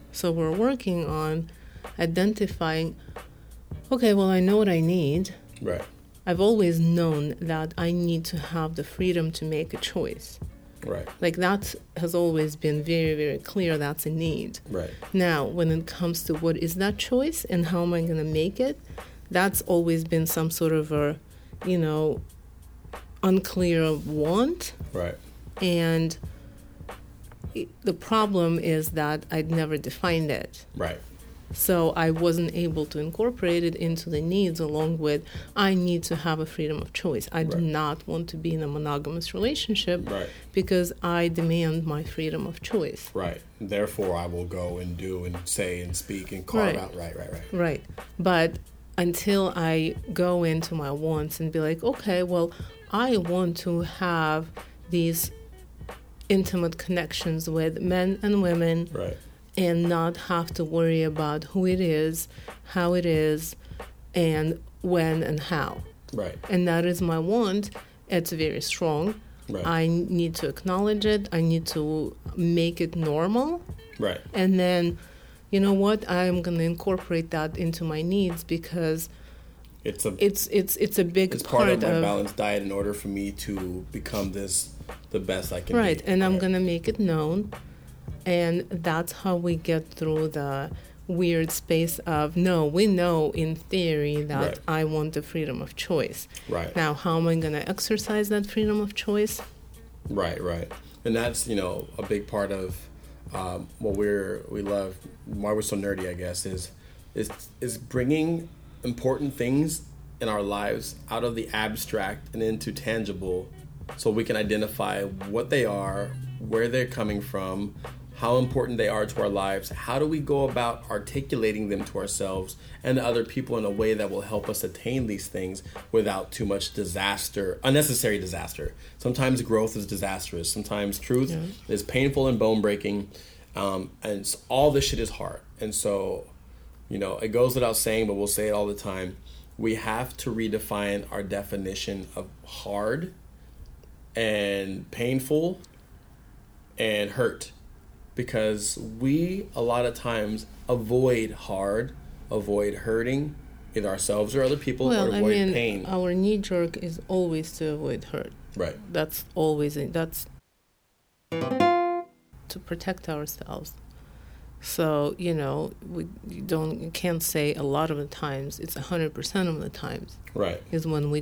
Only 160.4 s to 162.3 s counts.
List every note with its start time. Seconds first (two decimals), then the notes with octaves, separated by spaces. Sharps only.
161.32 E3
161.41 C3
161.51 C4
161.60 F4